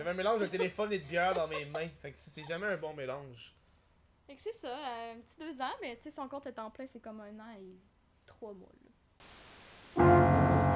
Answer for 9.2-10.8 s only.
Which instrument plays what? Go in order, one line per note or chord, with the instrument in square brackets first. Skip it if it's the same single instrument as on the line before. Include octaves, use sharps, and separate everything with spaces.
[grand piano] F#1 D2 D3 [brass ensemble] F4
[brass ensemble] F2